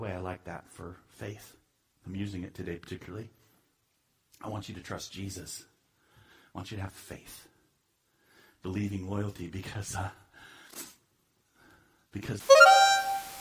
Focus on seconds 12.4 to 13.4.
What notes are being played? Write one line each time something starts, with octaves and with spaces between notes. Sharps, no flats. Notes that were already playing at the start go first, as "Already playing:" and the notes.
C#5
D#5
F6
G5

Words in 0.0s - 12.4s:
way, I like that for faith. I'm using it today particularly. I want you to trust Jesus. I want you to have faith. Believing loyalty because uh, because